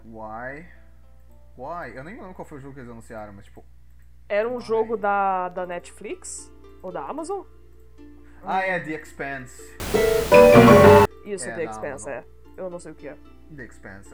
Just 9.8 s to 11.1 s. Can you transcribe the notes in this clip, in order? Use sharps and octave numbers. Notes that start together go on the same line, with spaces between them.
A4 A#4 E5
D#3 G3 A#3 B4 D5 D#7
B1 A#3 C5 D7
F#1 G#3 A3 G#4 D5 C#6
G2 A5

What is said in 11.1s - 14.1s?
Isso, É, The Expanse, Amazon. é. Eu não sei o que é. The Expanse.